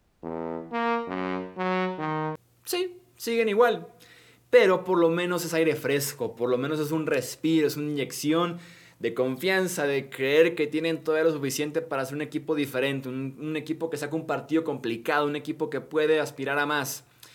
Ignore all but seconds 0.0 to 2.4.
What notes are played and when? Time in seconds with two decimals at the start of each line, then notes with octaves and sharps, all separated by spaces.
0.23 E2
0.72 A#3
1.07 F#2
1.57 F#3
1.98 D#3